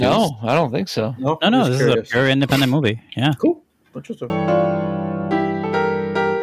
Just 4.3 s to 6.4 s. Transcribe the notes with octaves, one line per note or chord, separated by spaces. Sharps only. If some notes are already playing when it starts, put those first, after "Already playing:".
Already playing: G2 E3 G3 A4 C#5
D4 F4
E4 G4
A4
G4 A#4
G4 A#4